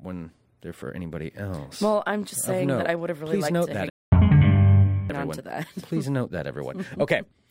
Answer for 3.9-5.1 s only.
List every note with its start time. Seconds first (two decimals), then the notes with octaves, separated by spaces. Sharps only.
4.12 F2
4.22 G#3
4.31 D3
4.41 G2